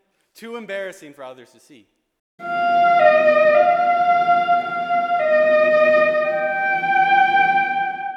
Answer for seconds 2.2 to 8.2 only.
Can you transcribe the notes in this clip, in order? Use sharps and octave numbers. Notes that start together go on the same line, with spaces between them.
F5
D#5
F5
F5
D#5
G5